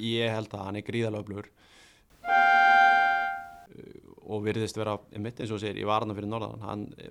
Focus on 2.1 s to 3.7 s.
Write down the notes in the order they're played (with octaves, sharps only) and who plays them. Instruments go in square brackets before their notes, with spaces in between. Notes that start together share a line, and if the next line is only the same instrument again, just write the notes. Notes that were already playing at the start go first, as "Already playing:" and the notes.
[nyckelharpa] F5 G5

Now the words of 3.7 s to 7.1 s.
og virðist vera einmitt eins og sér, ég var hann fyrir norðan hann